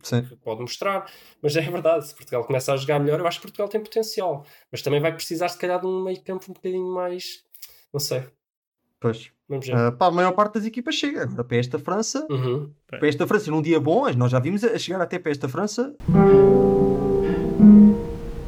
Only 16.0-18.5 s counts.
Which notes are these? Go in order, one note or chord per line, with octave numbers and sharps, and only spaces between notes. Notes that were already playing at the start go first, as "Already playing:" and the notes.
E3
G3 G4
C#3
B3
G4
C#3
G4
A#4
E3
A#3
G#3 A#3
A#4